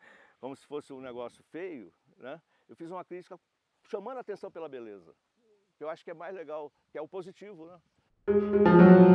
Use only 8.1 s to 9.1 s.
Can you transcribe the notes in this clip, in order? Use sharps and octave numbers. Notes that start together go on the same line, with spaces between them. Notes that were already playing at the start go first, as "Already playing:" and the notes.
G#3
G#3
F3
F#3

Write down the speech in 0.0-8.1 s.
como se fosse um negócio feio, né? Eu fiz uma crítica chamando a atenção pela beleza, que eu acho que é mais legal, que é o positivo, né?